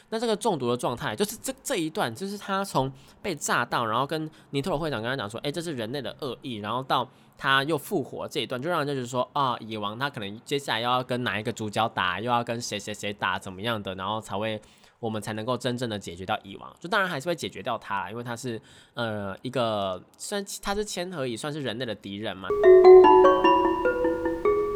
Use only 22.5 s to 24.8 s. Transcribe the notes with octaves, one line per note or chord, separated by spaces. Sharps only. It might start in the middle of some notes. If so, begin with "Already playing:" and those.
Already playing: G#4
F#4 E5
F#4 F#5
D#4 B5
C#5 C#6
E4 B5
E4
B4
E4
E4
G#4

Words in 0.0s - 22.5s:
那这个中毒的状态，就是这这一段，就是他从被炸到，然后跟尼特罗会长跟他讲说，哎，这是人类的恶意，然后到。他又复活这一段，就让人家就是说啊，蚁王他可能接下来又要跟哪一个主角打，又要跟谁谁谁打，怎么样的，然后才会我们才能够真正的解决掉蚁王。就当然还是会解决掉他，因为他是呃一个虽然他是千和蚁，算是人类的敌人嘛。